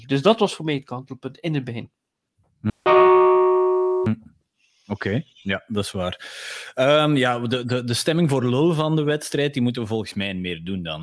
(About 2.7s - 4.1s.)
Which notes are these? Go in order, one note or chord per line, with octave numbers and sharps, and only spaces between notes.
F#4 D#5 A#5 C#6 D6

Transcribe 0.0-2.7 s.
Dus dat was voor mij het kantelpunt in het begin.